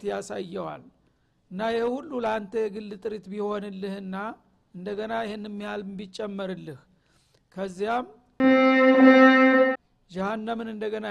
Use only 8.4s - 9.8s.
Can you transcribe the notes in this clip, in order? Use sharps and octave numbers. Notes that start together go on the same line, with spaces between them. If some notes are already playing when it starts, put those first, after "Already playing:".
Already playing: C4
C4